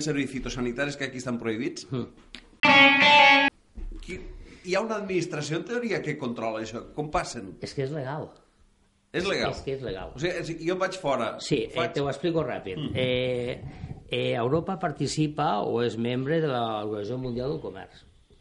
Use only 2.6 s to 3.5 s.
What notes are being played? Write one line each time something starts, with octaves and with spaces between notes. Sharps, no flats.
D4
C#4
D4
C#4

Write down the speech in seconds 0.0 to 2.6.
servir fitosanitaris que aquí estan prohibits, Mm.